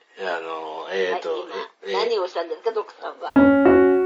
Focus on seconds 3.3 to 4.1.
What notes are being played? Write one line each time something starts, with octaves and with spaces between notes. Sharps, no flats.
C#4
F#4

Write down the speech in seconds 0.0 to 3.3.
あの、えっ、と、はいえ今、何をしたんですか、ドクさんは。